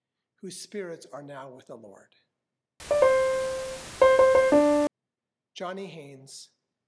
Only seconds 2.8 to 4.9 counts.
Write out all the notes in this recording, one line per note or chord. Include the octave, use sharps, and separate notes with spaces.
D5
C5
C5
C5
C5
D4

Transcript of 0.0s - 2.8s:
whose spirits are now with the Lord